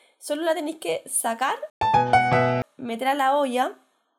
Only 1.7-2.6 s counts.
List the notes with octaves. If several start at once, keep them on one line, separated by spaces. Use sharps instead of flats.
A5
B2 G#5
F#5
B2 E5